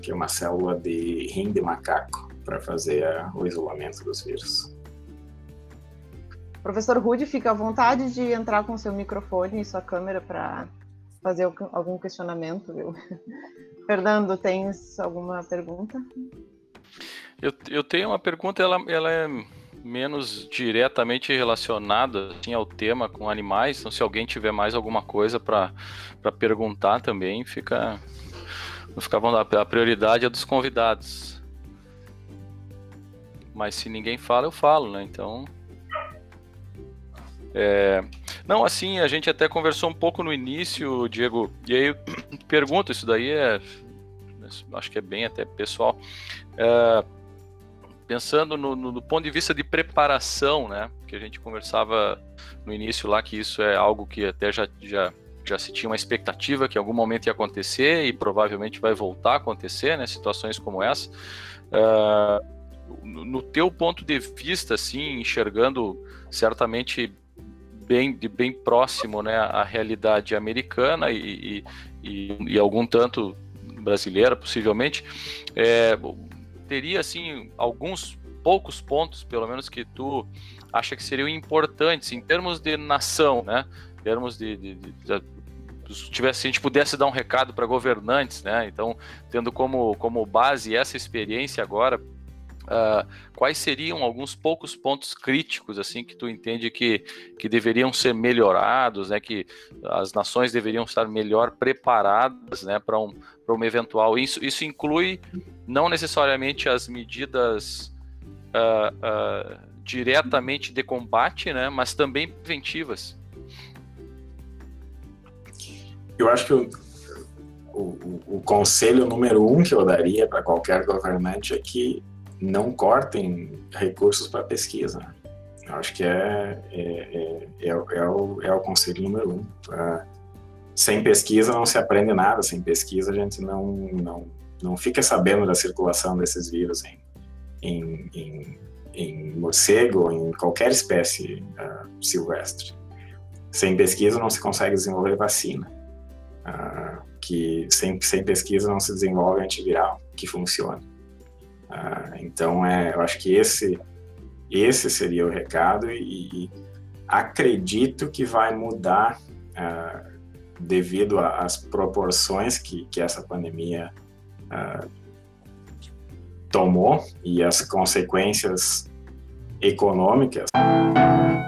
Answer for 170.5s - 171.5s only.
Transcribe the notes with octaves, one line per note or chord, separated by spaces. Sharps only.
C2 C3 E3 A3 G5
E1 D2 C3 E3 F#5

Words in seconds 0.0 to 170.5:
que é uma célula de rim de macaco, para fazer a, o isolamento dos vírus. Professor Rude, fica à vontade de entrar com seu microfone e sua câmera para fazer algum questionamento, viu? Fernando, tens alguma pergunta? Eu, eu tenho uma pergunta, ela, ela é menos diretamente relacionada assim, ao tema com animais, então se alguém tiver mais alguma coisa para perguntar também, fica, fica a prioridade é dos convidados. Mas se ninguém fala, eu falo, né? Então. É, não, assim, a gente até conversou um pouco no início, Diego, e aí pergunta, isso daí é. Acho que é bem até pessoal. É, pensando no, no, ponto de vista de preparação, né? Que a gente conversava no início lá que isso é algo que até já, já, já se tinha uma expectativa que em algum momento ia acontecer e provavelmente vai voltar a acontecer, né? Situações como essa. Uh, no, teu ponto de vista, assim, enxergando certamente bem, de bem próximo, né, a realidade americana e, e, e, algum tanto brasileira, possivelmente, é, teria assim alguns poucos pontos, pelo menos que tu acha que seriam importantes em termos de nação, né? Em termos de, de, de, de tivesse, se a gente pudesse dar um recado para governantes, né? Então, tendo como, como base essa experiência agora, uh, quais seriam alguns poucos pontos críticos assim que tu entende que, que deveriam ser melhorados, né? Que as nações deveriam estar melhor preparadas, né? Para um, uma eventual. Isso, isso inclui não necessariamente as medidas uh, uh, diretamente de combate, né? Mas também preventivas. Eu acho que o, o, o, conselho número um que eu daria para qualquer governante é que não cortem recursos para pesquisa. Eu acho que é, é, é, é, é o, é o conselho número um. Pra, sem pesquisa não se aprende nada, sem pesquisa a gente não, não, não fica sabendo da circulação desses vírus em, em, em, em morcego em qualquer espécie uh, silvestre. Sem pesquisa não se consegue desenvolver vacina. Uh, que sem, sem pesquisa não se desenvolve antiviral que funcione. Uh, então, é, eu acho que esse, esse seria o recado e, e acredito que vai mudar uh, devido às proporções que, que essa pandemia uh, tomou e as consequências econômicas,